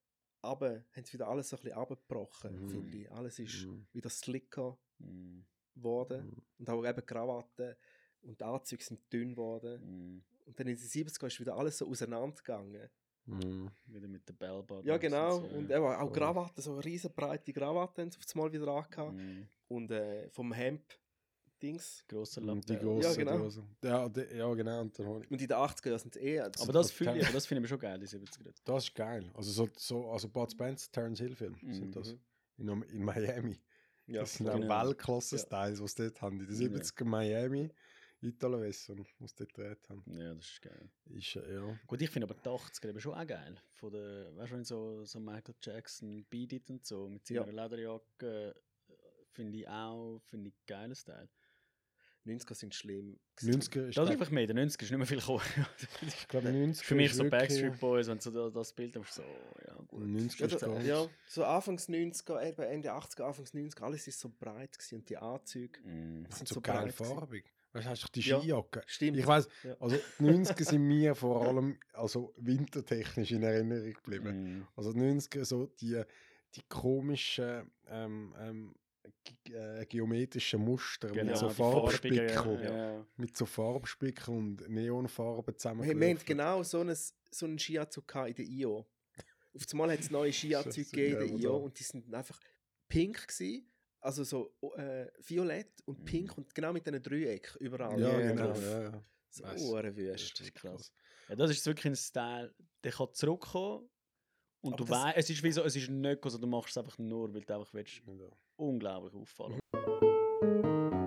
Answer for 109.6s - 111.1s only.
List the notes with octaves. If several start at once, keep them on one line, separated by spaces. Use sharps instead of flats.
C#5
A4
A4
G#3
D#3
F#2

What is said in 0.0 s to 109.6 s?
runter, haben sie wieder alles so ein bisschen runtergebrochen, Mhm. finde ich. Alles ist Mhm. wieder slicker Mhm. geworden. Mhm. Und auch eben Krawatten und die Anzüge sind dünn geworden. Mhm. Und dann in den 70er ist wieder alles so auseinandergegangen. Mhm. Wieder mit der Bellbottom. Ja, genau. so, Und ja. eben auch Voll. Krawatten, so riesen breite Krawatten haben sie auf einmal wieder angehabt. Mhm. Und äh, vom Hemd Dings. Grosser Und die Latte. grossen Ja, genau. Dosen. Ja, die, ja, genau. Und Und in den 80er Jahren sind es eh. Aber das fühle ich, aber das finde ich schon geil, die 70er. Das ist geil. Also so, so also Bud Spencer, Terence Hill Film Mhm. sind das. In, in Miami. ja, das sind voll. auch Genau. Weltklasse-Styles, die sie dort haben. In den 70er Miami, Italo Western, was dort gedreht haben. Ja, das ist geil. Ist, äh, ja. Gut, ich finde aber die 80er eben schon auch geil. Von der, weißt du, wenn so, so Michael Jackson, Beat It und so, mit seiner Ja. Lederjacke, äh, finde ich auch, finde ich geiler Style. 90er sind schlimm. 90er ist, Das ist einfach mehr, der 90er ist nicht mehr viel gekommen. ich glaube, 90er Für mich ist so Backstreet Boys, wenn du so das- Bild hast, so, ja gut. 90er Ja, ist da, ja, so Anfangs 90er, eben Ende 80er, Anfangs 90er, alles ist so breit gewesen und die Anzüge Mhm. sind so so, geil breit. farbig. Weißt du, hast du die Ja, Skijacke? Stimmt. Ich weiß, Ja. also die 90er sind mir vor allem also wintertechnisch in Erinnerung geblieben. Mhm. Also die 90er so die, die komischen ähm, ähm, äh, geometrischen Muster Genau, mit so Farbspickeln. Ja. Mit so Farbspickeln und Neonfarben Hey, zusammengewürfelt. wir haben genau so einen, so einen Skianzug in der IO. Auf einmal hat es neue Skianzüge gegeben in der IO und die sind einfach pink gewesen. Also so äh, violett und Mhm. pink und genau mit diesen Dreieck überall. Ja, Ja, genau. drauf. Ja, ja. So Weiss. Uhrenwüst. Das ist krass. Ja, das ist wirklich ein Style, der kann zurückkommen und Aber du weißt, es ist wie so, es ist nicht so, du machst es einfach nur, weil du einfach willst, Ja. unglaublich auffallen Mhm.